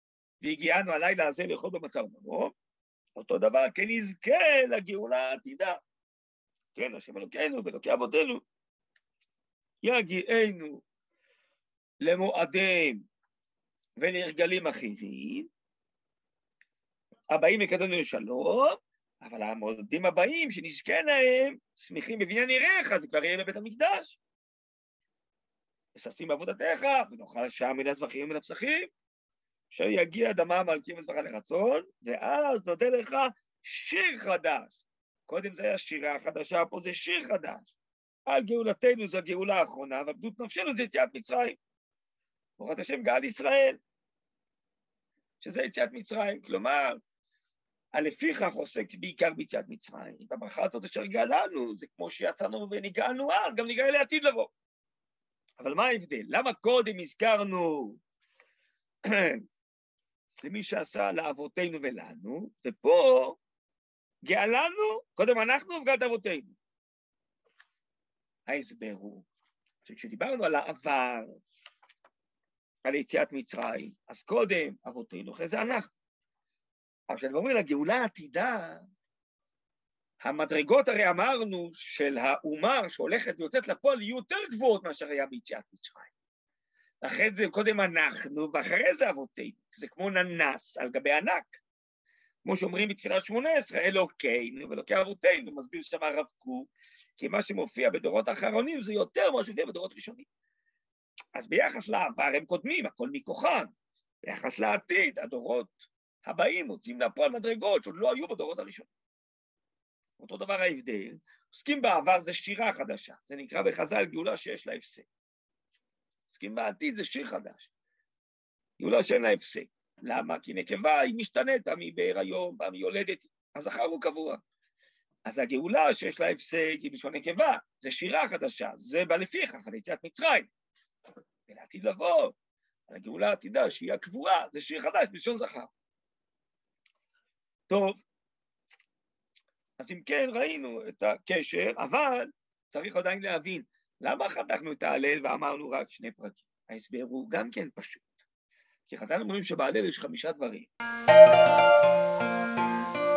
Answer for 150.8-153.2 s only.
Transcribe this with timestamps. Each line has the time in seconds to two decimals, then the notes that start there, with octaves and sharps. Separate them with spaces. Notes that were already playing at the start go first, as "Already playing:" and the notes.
Already playing: A#3
151.08 F3 D#5 G5
151.26 D#5
151.32 D5 F5
151.46 D4
151.58 D5 F5
151.83 F3
152.20 A#3
152.57 F3
152.95 D4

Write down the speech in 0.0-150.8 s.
והגיענו הלילה הזה לאכול במצב ומרור, אותו דבר כן נזכה לגאולה העתידה. כן, השם אלוקינו ואלוקי אבותינו, יגיענו למועדים ולהרגלים החיוביים, הבאים לקדמנו לשלום, אבל המועדים הבאים שנזכה להם, שמחים בבניין יראיך, זה כבר יהיה בבית המקדש. וששים בעבודתך, ונאכל שם מן הזבחים ומן הפסחים, שיגיע דמם על קיר מזבחה לרצון, ואז נותן לך שיר חדש, קודם זה היה שירה חדשה, פה זה שיר חדש. על גאולתנו זו הגאולה האחרונה, ועבדות נפשנו זה יציאת מצרים. ברוך השם גאל ישראל, שזה יציאת מצרים. כלומר, הלפיכך עוסק בעיקר ביציאת מצרים. בברכה הזאת אשר גאלנו, זה כמו שיצאנו ונגאלנו אז, גם נגאל לעתיד לבוא. אבל מה ההבדל? למה קודם הזכרנו למי שעשה לאבותינו ולנו, ופה גאלנו, קודם אנחנו וגאלת אבותינו. ההסבר הוא שכשדיברנו על העבר, על יציאת מצרים, אז קודם אבותינו, אחרי זה אנחנו. אבל כשאנחנו אומרים לגאולה העתידה, המדרגות הרי אמרנו של האומה שהולכת ויוצאת לפועל יהיו יותר גבוהות מאשר היה ביציאת מצרים. לכן זה קודם אנחנו, ואחרי זה אבותינו. זה כמו ננס על גבי ענק. כמו שאומרים בתפילת שמונה עשרה, אלוקינו ואלוקי אבותינו, מסביר שם הרב קוק, כי מה שמופיע בדורות האחרונים זה יותר ממה שמופיע בדורות ראשונים. אז ביחס לעבר הם קודמים, הכל מכוחם. ביחס לעתיד, הדורות הבאים מוצאים לפועל מדרגות שעוד לא היו בדורות הראשונים. אותו דבר ההבדל, עוסקים בעבר זה שירה חדשה, זה נקרא בחז"ל גאולה שיש לה הפסק. עוסקים בעתיד זה שיר חדש. גאולה שאין לה הפסק. למה? כי נקבה היא משתנית, פעם היא בהיריון, פעם היא יולדת, הזכר הוא קבוע. אז הגאולה שיש לה הפסק היא בלשון נקבה, זה שירה חדשה, זה בא לפיכך, על יציאת מצרים. ולעתיד לבוא, על הגאולה העתידה שהיא הקבועה, זה שיר חדש בלשון זכר. טוב, אז אם כן ראינו את הקשר, אבל צריך עדיין להבין, למה חתכנו את ההלל ואמרנו רק שני פרקים? ההסבר הוא גם כן פשוט. כי חז"ל אומרים שבהלל יש חמישה דברים,